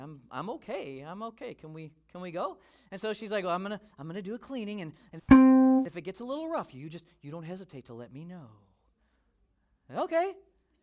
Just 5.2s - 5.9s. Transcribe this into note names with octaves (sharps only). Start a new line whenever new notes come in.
C4